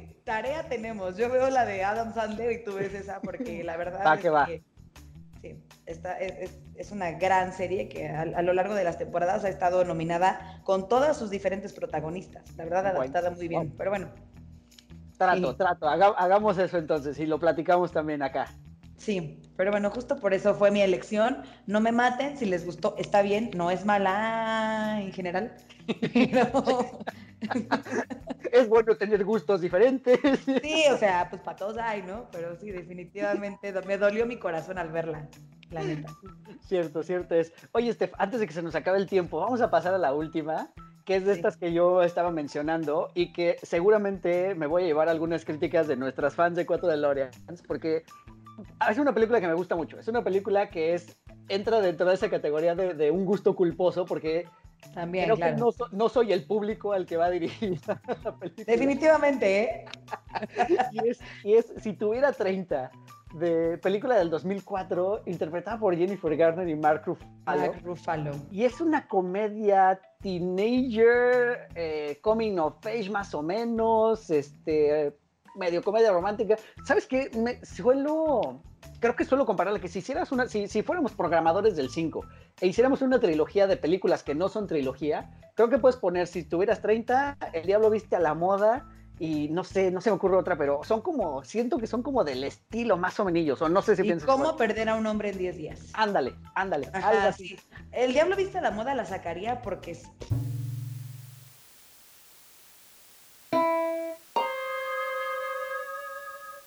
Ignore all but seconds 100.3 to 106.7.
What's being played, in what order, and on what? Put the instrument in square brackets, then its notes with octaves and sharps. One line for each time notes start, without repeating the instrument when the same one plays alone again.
[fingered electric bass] A#2 C#3 C#4 D4
[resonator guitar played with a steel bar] E4
[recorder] C5 [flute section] C#5 D#6 [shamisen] A#5